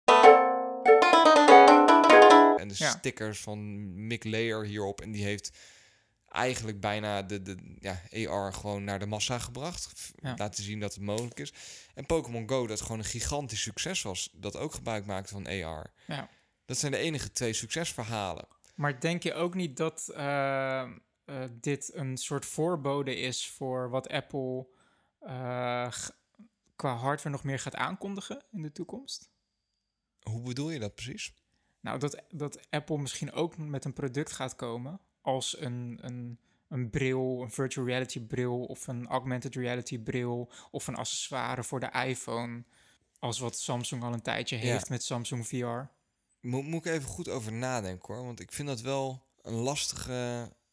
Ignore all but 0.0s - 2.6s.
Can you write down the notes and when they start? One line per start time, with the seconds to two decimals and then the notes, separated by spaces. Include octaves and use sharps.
0.08 A3 B3
0.23 A#3 C4 A4 D5 F#5
0.85 A4 D5 F#5
1.02 F4
1.13 E4
1.25 D#4
1.36 D4
1.48 B3 C#4 G#4 B4 D#5 F#5
1.68 C4 D4
1.88 D4 E4
2.04 E4
2.09 D#4 F4 G#4 B4 D#5 F#5
2.22 F4
2.30 D4 E4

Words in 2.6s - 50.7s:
En de Ja. stickers van Mick Layer hierop. En die heeft eigenlijk bijna de, de ja, AR gewoon naar de massa gebracht. Ja. Laten zien dat het mogelijk is. En Pokémon Go, dat gewoon een gigantisch succes was. Dat ook gebruik maakte van AR. Ja. Dat zijn de enige twee succesverhalen. Maar denk je ook niet dat eh, eh, dit een soort voorbode is voor wat Apple eh, qua hardware nog meer gaat aankondigen in de toekomst? Hoe bedoel je dat precies? Nou, dat, dat Apple misschien ook met een product gaat komen als een, een, een bril, een virtual reality bril of een augmented reality bril of een accessoire voor de iPhone. Als wat Samsung al een tijdje Ja. heeft met Samsung VR. Mo moet ik even goed over nadenken hoor. Want ik vind dat wel een lastige, Het